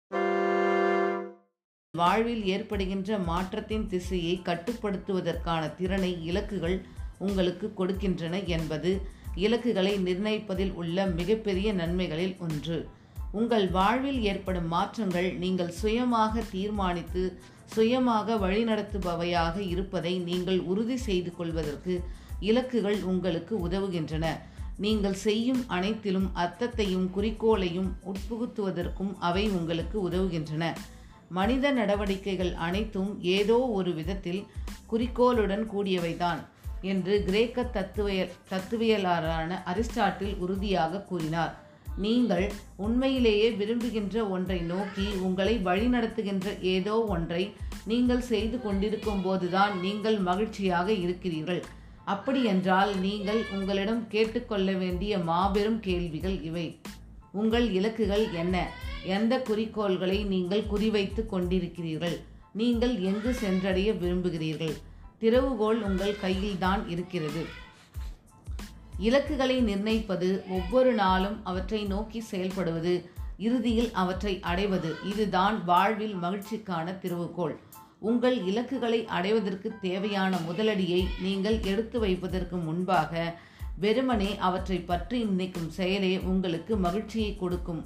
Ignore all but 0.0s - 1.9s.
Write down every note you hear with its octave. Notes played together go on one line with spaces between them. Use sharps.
G3 F4 B4 C5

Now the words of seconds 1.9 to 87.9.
வாழ்வில் ஏற்படுகின்ற மாற்றத்தின் திசையை கட்டுப்படுத்துவதற்கான திறனை இலக்குகள் உங்களுக்கு கொடுக்கின்றன என்பது இலக்குகளை நிர்ணயிப்பதில் உள்ள மிகப்பெரிய நன்மைகளில் ஒன்று. உங்கள் வாழ்வில் ஏற்படும் மாற்றங்கள் நீங்கள் சுயமாக தீர்மானித்து சுயமாக வழிநடத்துபவையாக இருப்பதை நீங்கள் உறுதி செய்து கொள்வதற்கு இலக்குகள் உங்களுக்கு உதவுகின்றன. நீங்கள் செய்யும் அனைத்திலும் அர்த்தத்தையும் குறிக்கோளையும் உட்புகுத்துவதற்கும் அவை உங்களுக்கு உதவுகின்றன. மனித நடவடிக்கைகள் அனைத்தும் ஏதோ ஒரு விதத்தில் குறிக்கோளுடன் கூடியவைதான் என்று கிரேக்க தத்துவய தத்துவியலாளரான அரிஸ்டாட்டில் உறுதியாக கூறினார். நீங்கள் உண்மையிலேயே விரும்புகின்ற ஒன்றை நோக்கி உங்களை வழிநடத்துகின்ற ஏதோ ஒன்றை நீங்கள் செய்து கொண்டிருக்கும் போதுதான் நீங்கள் மகிழ்ச்சியாக இருக்கிறீர்கள். அப்படியென்றால் நீங்கள் உங்களிடம் கேட்டுக்கொள்ள வேண்டிய மாபெரும் கேள்விகள் இவை. உங்கள் இலக்குகள் என்ன? எந்த குறிக்கோள்களை நீங்கள் குறிவைத்து கொண்டிருக்கிறீர்கள்? நீங்கள் எங்கு சென்றடைய விரும்புகிறீர்கள்? திறவுகோல் உங்கள் கையில்தான் இருக்கிறது. இலக்குகளை நிர்ணயிப்பது ஒவ்வொரு நாளும் அவற்றை நோக்கி செயல்படுவது இறுதியில் அவற்றை அடைவது இதுதான் வாழ்வில் மகிழ்ச்சிக்கான திறவுகோள். உங்கள் இலக்குகளை அடைவதற்கு தேவையான முதலடியை நீங்கள் எடுத்து வைப்பதற்கு முன்பாக வெறுமனே அவற்றை பற்றி நினைக்கும் செயலே உங்களுக்கு மகிழ்ச்சியை கொடுக்கும்